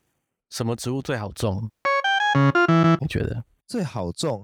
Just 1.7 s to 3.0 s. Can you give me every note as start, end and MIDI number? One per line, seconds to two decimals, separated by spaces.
1.85 2.00 73
2.04 2.18 79
2.20 2.33 80
2.35 2.50 49
2.55 2.65 65
2.68 2.84 52
2.84 2.95 52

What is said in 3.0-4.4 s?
你觉得最好种？